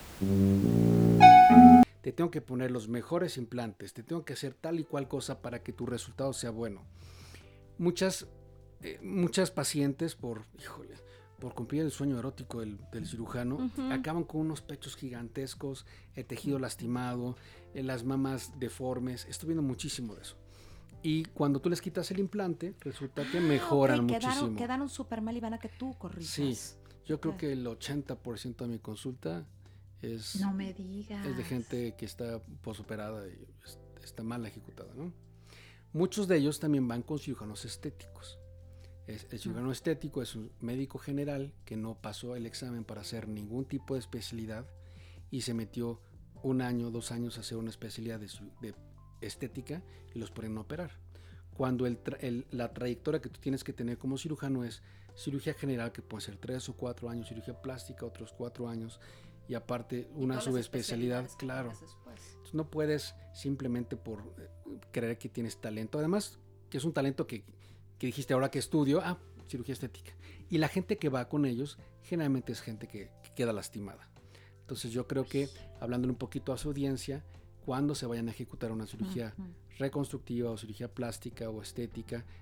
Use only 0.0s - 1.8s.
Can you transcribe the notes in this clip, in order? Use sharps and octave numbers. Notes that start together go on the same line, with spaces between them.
G2
A#1
F#5 G#5
F2 A#3 B3